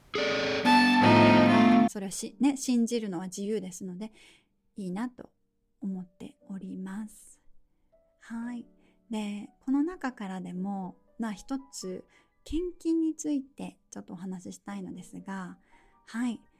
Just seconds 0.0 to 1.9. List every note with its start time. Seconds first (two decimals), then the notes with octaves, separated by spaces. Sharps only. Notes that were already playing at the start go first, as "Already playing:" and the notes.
0.15 G#4 A4 D5
0.65 B3 D4 A5
1.01 A2 F3 D#4
1.48 A3 F4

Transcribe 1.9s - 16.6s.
それはし、ね、信じるのは自由ですので、いいなと思っております。はい。で、この中からでも、まあ一つ献金についてちょっとお話ししたいのですが、はい。